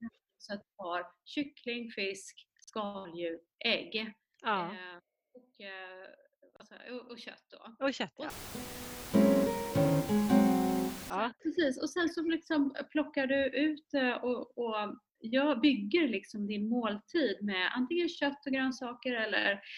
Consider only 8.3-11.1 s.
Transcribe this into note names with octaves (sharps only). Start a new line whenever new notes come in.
B3
F#3 G#3 A#3 C4 C#4 E4
A#4
E2 D3 D#3 C#4 C5
G#3 G#4
F#3 G#3 C4 F#4 F#5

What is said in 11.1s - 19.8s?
sen, precis, och sen så liksom plockar du ut eh, och, och jag bygger liksom din måltid med antingen kött och grönsaker eller